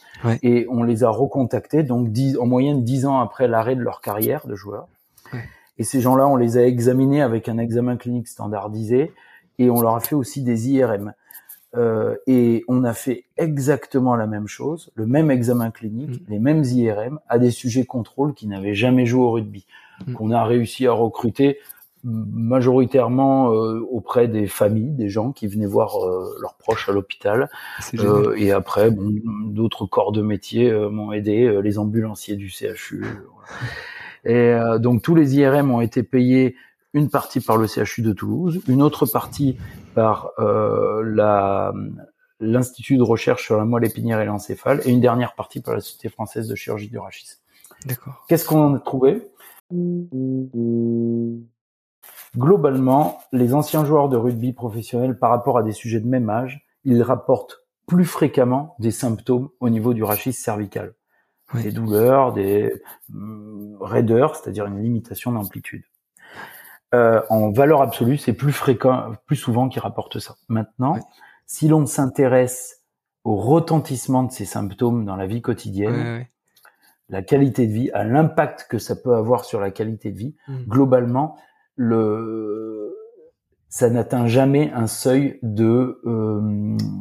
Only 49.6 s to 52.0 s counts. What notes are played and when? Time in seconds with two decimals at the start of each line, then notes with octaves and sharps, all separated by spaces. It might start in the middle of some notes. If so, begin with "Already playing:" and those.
49.71 F3
50.12 C3
50.54 A#2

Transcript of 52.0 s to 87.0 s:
Globalement, les anciens joueurs de rugby professionnels, par rapport à des sujets de même âge, ils rapportent plus fréquemment des symptômes au niveau du rachis cervical. Oui. Des douleurs, des hum, raideurs, c'est-à-dire une limitation d'amplitude euh, en valeur absolue, c'est plus fréquent, plus souvent qu'ils rapportent ça. Maintenant. Si l'on s'intéresse au retentissement de ces symptômes dans la vie quotidienne, ouais, ouais. la qualité de vie, à l'impact que ça peut avoir sur la qualité de vie, mmh. globalement, le ça n'atteint jamais un seuil de euh,